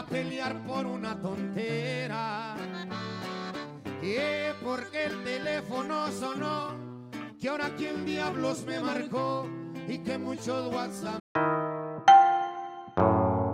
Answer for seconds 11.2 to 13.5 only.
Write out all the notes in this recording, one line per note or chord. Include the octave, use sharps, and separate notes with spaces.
D#3 E4 D#5
F4 G5
F#2 A2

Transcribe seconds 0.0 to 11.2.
pelear por una tontera. Que porque el teléfono sonó, que ahora quién diablos me marcó y que muchos WhatsApp